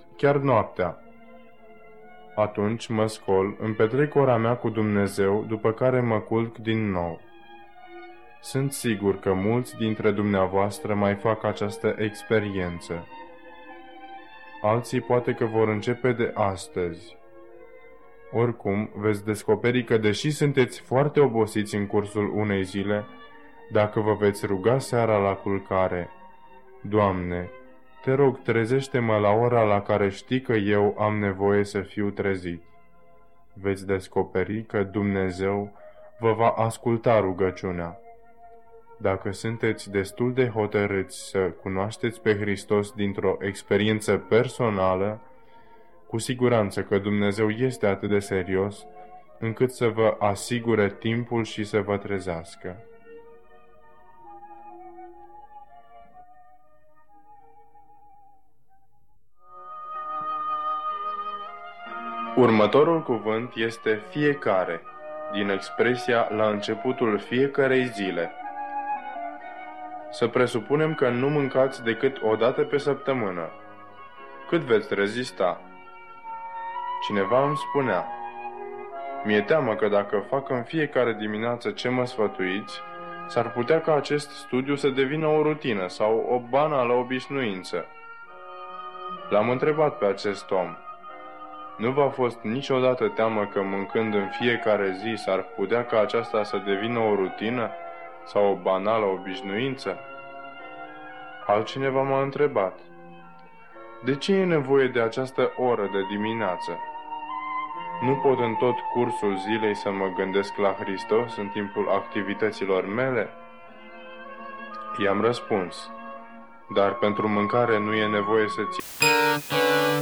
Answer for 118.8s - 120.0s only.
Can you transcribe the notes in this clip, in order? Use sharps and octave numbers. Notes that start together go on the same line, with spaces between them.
D3 A#4 D#7
D3 C#4 B4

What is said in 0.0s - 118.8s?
chiar noaptea. Atunci mă scol, îmi petrec ora mea cu Dumnezeu, după care mă culc din nou. Sunt sigur că mulți dintre dumneavoastră mai fac această experiență. Alții poate că vor începe de astăzi. Oricum, veți descoperi că deși sunteți foarte obosiți în cursul unei zile, dacă vă veți ruga seara la culcare, Doamne, te rog, trezește-mă la ora la care știi că eu am nevoie să fiu trezit. Veți descoperi că Dumnezeu vă va asculta rugăciunea. Dacă sunteți destul de hotărâți să cunoașteți pe Hristos dintr-o experiență personală, cu siguranță că Dumnezeu este atât de serios încât să vă asigure timpul și să vă trezească. Următorul cuvânt este fiecare, din expresia la începutul fiecarei zile. Să presupunem că nu mâncați decât o dată pe săptămână. Cât veți rezista? Cineva îmi spunea, mi-e teamă că dacă fac în fiecare dimineață ce mă sfătuiți, s-ar putea ca acest studiu să devină o rutină sau o banală obișnuință. L-am întrebat pe acest om. Nu v-a fost niciodată teamă că mâncând în fiecare zi s-ar putea ca aceasta să devină o rutină sau o banală obișnuință? Altcineva m-a întrebat. De ce e nevoie de această oră de dimineață? Nu pot în tot cursul zilei să mă gândesc la Hristos în timpul activităților mele? I-am răspuns, dar pentru mâncare nu e nevoie să-ți